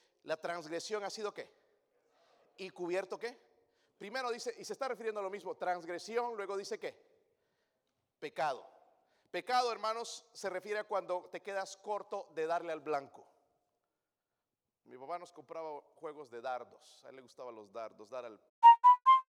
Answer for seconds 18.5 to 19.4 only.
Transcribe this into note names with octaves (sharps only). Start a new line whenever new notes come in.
A#5
B5
C6